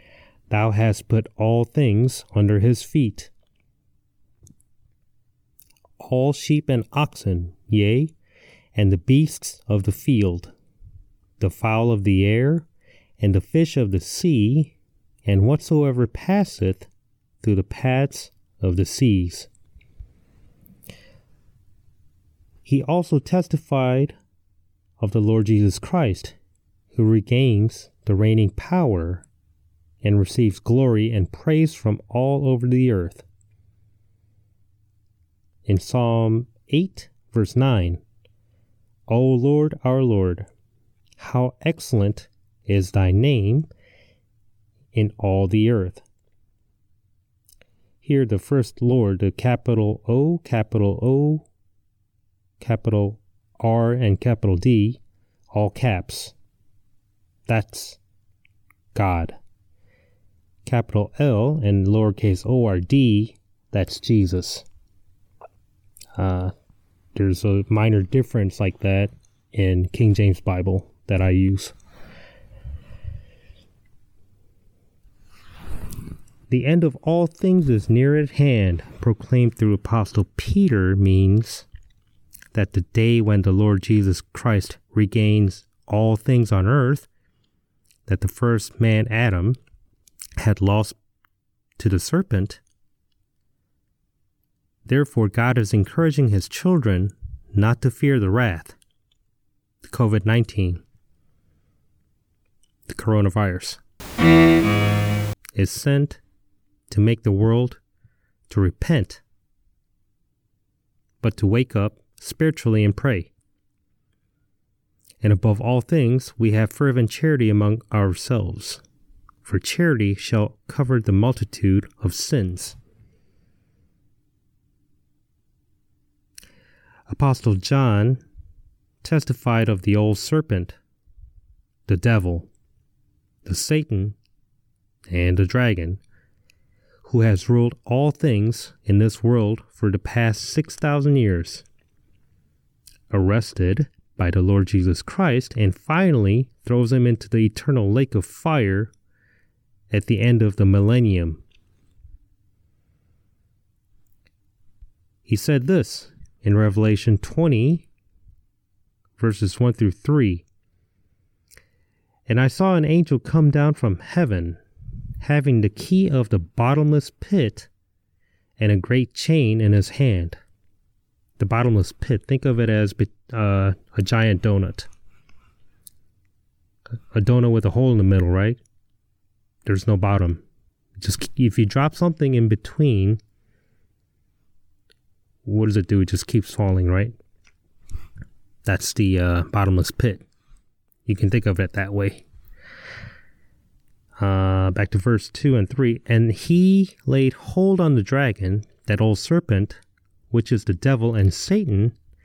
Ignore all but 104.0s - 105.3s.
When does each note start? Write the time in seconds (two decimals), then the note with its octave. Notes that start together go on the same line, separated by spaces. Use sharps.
104.19 E2 E3
104.64 G#2 G#3